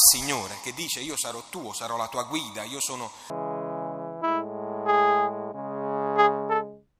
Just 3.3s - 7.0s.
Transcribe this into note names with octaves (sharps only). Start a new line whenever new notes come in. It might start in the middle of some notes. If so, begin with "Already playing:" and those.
Already playing: C#3 E3 G#3
A2 G#3 E4
G#4
C#3 G#3
G#4
A4